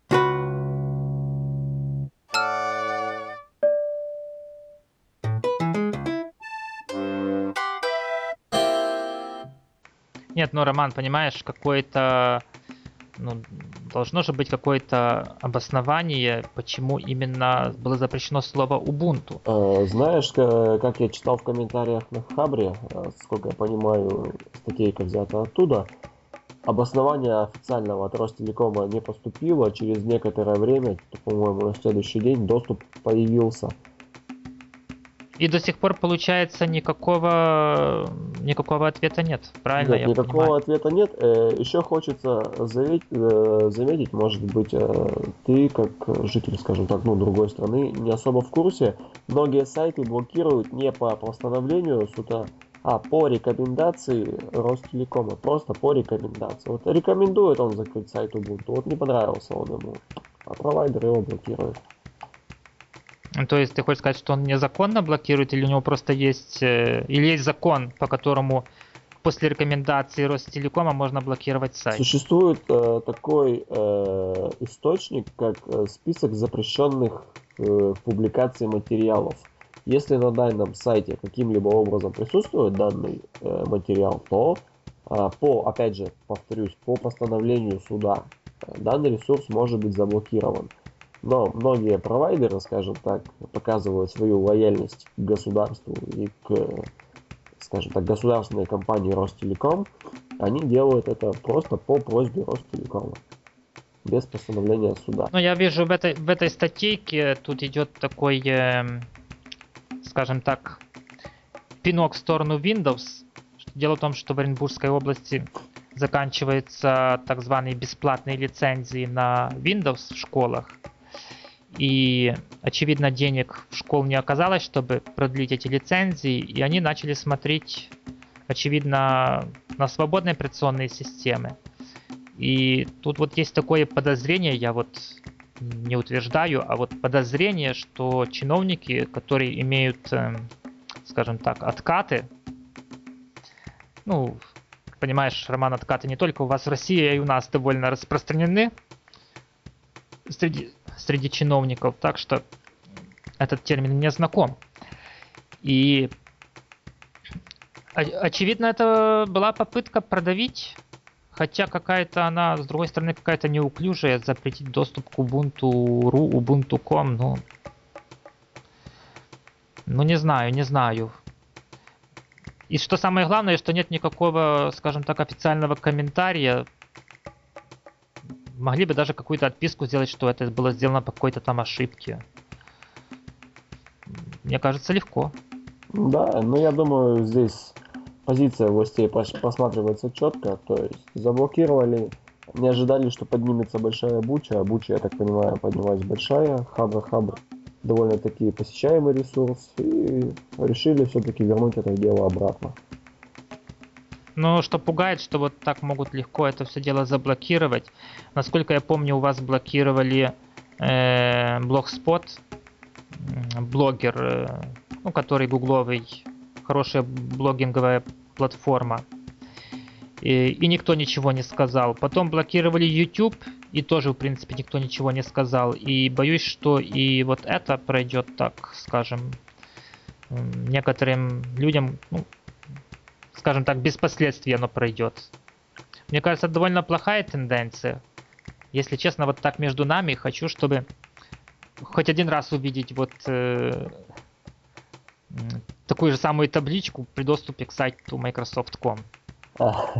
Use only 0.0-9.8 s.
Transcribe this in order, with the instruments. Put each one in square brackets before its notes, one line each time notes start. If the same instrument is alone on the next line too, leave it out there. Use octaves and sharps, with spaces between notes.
[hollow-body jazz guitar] C#2 F#4 B4
[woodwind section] A2 F#5 [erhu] D5 [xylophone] A5 E6 F6
[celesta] D5
[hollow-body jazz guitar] A2
B4
E3
G#3
C#2
E4
[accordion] A5
[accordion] G2 [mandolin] C5
[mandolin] G4 F#5 C6
[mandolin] B4 G5 [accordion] E5
[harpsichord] A#3 C4 E4 F4 G4 G5